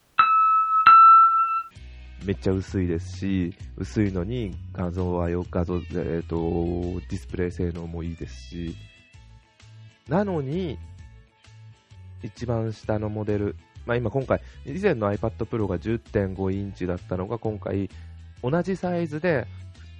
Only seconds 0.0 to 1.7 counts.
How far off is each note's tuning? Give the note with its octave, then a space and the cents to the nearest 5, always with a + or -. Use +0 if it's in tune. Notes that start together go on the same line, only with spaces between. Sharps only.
E6 -20
E6 +20